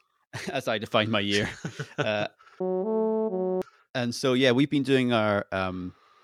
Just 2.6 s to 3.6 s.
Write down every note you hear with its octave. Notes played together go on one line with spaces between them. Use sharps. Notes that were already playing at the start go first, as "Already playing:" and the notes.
Already playing: F#3
A3
F#3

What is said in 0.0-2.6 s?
yes. as I define my year. uh,